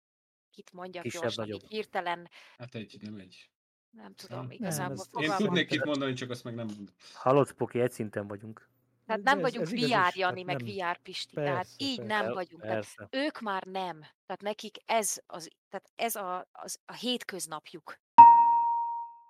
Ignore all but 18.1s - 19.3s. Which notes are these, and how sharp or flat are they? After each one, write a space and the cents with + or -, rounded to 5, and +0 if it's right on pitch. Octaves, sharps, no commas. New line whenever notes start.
A#5 +5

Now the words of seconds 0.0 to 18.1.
kit mondjak Kisebb, gyorsan, nagyobb. hirtelen, Hát egy, nem egy. nem tudom, Nem, igazából Én fogalmam. tudnék kit mondani, csak azt meg nem mondom. Hallod, Spoki, egy szinten vagyunk. Tehát nem ez- vagyunk ez is, VR tehát Jani, meg nem- VR Pisti, tehát Persze, így persze. nem vagyunk. Tehát ők már nem. Tehát nekik ez, az, tehát ez a, az, a hétköznapjuk.